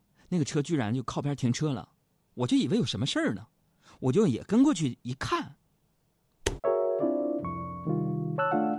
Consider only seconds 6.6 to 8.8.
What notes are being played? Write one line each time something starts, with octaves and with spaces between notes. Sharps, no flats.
F#4 G#4 A#4 C#5 E5
C4 D4 E4 F4 D5
C2 F2 C#6
C3 D#3 G3 F4
C#5 A5 E6 F#6
A3 D4 F4 F5 F#5